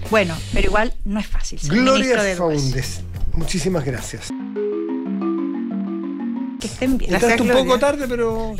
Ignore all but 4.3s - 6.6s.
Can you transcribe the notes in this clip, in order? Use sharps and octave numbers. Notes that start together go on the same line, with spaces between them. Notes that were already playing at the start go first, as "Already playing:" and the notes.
Already playing: C4
G#3
G#4
E4
C4
G3
E4
C#4
A#3
G3
E4
C#4
A#3
C4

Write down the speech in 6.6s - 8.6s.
Que estén bien. Entraste un poco tarde, pero.